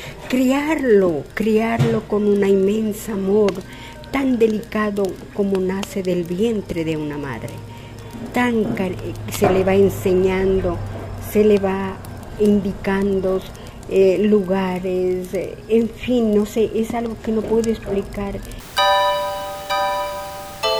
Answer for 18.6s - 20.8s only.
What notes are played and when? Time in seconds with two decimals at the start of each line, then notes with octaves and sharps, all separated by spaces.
18.77 D5 G5 B5 D#6 G6
19.70 D5 G5 B5 D#6 G6
20.63 A4 C5 E5 A5 D6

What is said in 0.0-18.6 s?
Criarlo, criarlo con una inmensa amor, tan delicado como nace del vientre de una madre tan se le va enseñando, se le va indicando eh, lugares, eh, en fin, no sé, es algo que no puedo explicar,